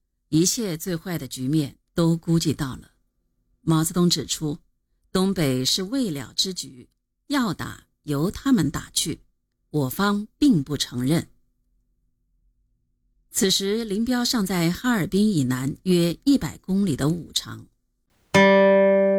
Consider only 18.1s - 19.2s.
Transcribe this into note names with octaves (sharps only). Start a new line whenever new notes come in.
G3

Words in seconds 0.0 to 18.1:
一切最坏的局面都估计到了。毛泽东指出，东北是未了之局，要打由他们打去，我方并不承认。此时，林彪尚在哈尔滨以南约一百公里的五常，